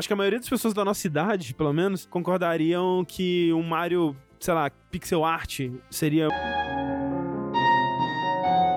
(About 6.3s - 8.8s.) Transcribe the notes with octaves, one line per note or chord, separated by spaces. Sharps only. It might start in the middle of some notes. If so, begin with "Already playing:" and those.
Already playing: D#2 F#3 G#5
A#3
C#3
C#3
F3
G#3
C3 A#5
C3
D#3 A#5
F#3
F2 F#5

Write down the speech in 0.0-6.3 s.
acho que a maioria das pessoas da nossa idade, pelo menos, concordariam que o Mario sei lá, pixel art seria